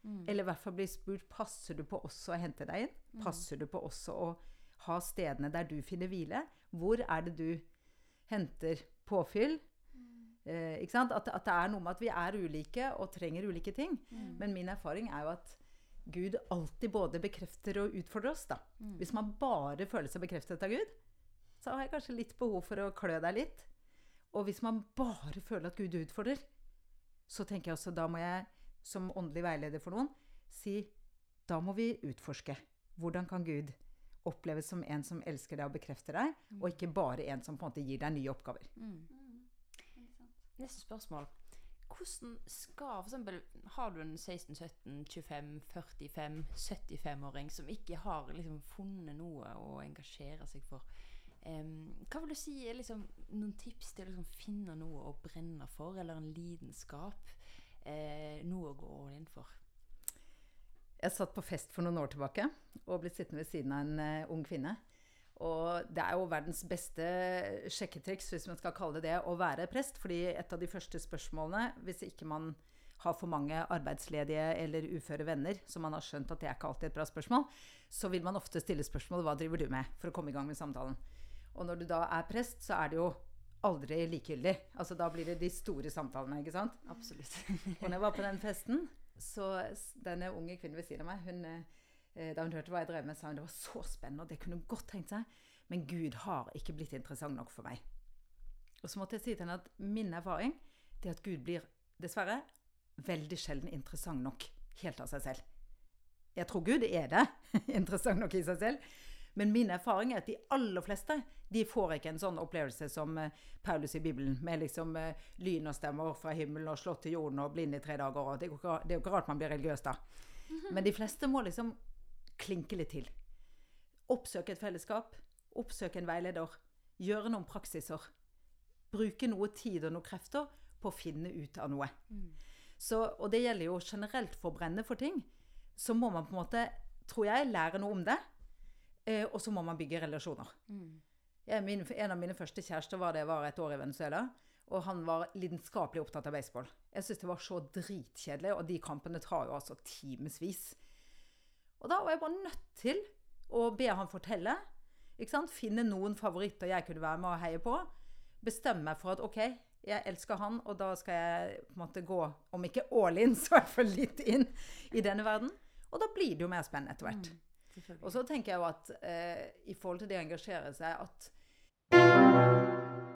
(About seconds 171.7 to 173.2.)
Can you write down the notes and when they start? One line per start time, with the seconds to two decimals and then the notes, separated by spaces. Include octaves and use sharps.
171.92 B2 F4
172.12 G3 C4
172.31 B2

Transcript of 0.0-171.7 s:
Eller i hvert fall bli spurt passer du på også å hente deg inn. Passer du på også å ha stedene der du finner hvile. Hvor er det du henter påfyll? Eh, ikke sant? At, at det er noe med at vi er ulike og trenger ulike ting. Men min erfaring er jo at Gud alltid både bekrefter og utfordrer oss. da. Hvis man bare føler seg bekreftet av Gud, så har jeg kanskje litt behov for å klø deg litt. Og hvis man bare føler at Gud utfordrer, så tenker jeg også da må jeg som åndelig veileder for noen si da må vi utforske. Hvordan kan Gud oppleves som en som elsker deg og bekrefter deg, og ikke bare en som på en måte gir deg nye oppgaver. Neste spørsmål. Hvordan skal for eksempel, Har du en 16, 17, 25, 45, 75-åring som ikke har liksom funnet noe å engasjere seg for? Um, hva vil du si er liksom noen tips til å liksom finne noe å brenne for, eller en lidenskap? Eh, noe å gå all in for? Jeg satt på fest for noen år tilbake og ble sittende ved siden av en uh, ung kvinne. Og det er jo verdens beste sjekketriks, hvis man skal kalle det det, å være prest. Fordi et av de første spørsmålene, hvis ikke man har for mange arbeidsledige eller uføre venner, som man har skjønt at det er ikke alltid et bra spørsmål, så vil man ofte stille spørsmål hva driver du med, for å komme i gang med samtalen. Og når du da er prest, så er det jo aldri likegyldig. Altså da blir det de store samtalene, ikke sant? Absolutt. Og når jeg var på den festen, så denne unge kvinnen ved siden av meg, hun, eh, da hun hørte hva jeg drev med, sa hun det var så spennende, og det kunne hun godt tenkt seg, men Gud har ikke blitt interessant nok for meg. Og så måtte jeg si til henne at min erfaring er at Gud blir dessverre veldig sjelden interessant nok helt av seg selv. Jeg tror Gud er det, interessant nok i seg selv. Men min erfaring er at de aller fleste de får ikke en sånn opplevelse som eh, Paulus i Bibelen, med liksom eh, lyn og stemmer fra himmelen og slått til jorden og blind i tre dager. Og det, er jo ikke, det er jo ikke rart man blir religiøs da. Men de fleste må liksom klinke litt til. Oppsøke et fellesskap. Oppsøke en veileder. Gjøre noen praksiser. Bruke noe tid og noen krefter på å finne ut av noe. Så, og det gjelder jo generelt for å brenne for ting. Så må man på en måte, tror jeg, lære noe om det. Eh, og så må man bygge relasjoner. Jeg, min, en av mine første kjærester var det jeg var et år i Venezuela. Og han var lidenskapelig opptatt av baseball. Jeg syntes det var så dritkjedelig, og de kampene tar jo altså timevis. Og da var jeg bare nødt til å be han fortelle. Ikke sant? Finne noen favoritter jeg kunne være med og heie på. Bestemme meg for at OK, jeg elsker han, og da skal jeg på en måte gå, om ikke all in, så i hvert fall litt inn i denne verden. Og da blir det jo mer spennende etter hvert. Og så tenker jeg jo at eh, i forhold til det å engasjere seg, at